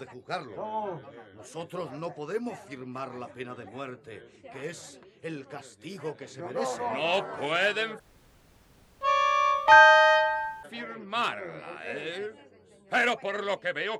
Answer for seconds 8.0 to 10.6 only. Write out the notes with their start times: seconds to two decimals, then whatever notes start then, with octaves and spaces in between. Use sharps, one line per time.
9.04 C#5 D5
9.68 D#5 A5 G6